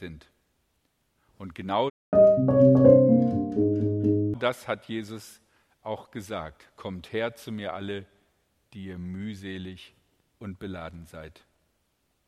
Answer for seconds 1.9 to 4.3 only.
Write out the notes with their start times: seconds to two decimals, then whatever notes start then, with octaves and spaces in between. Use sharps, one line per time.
2.13 G3 D#5
2.37 C3
2.48 C#5
2.60 C3
2.75 C#5
2.84 G2 C5
3.09 A#3
3.32 G2
3.56 G#2
3.80 G#2
4.03 G#2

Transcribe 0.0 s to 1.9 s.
sind. Und genau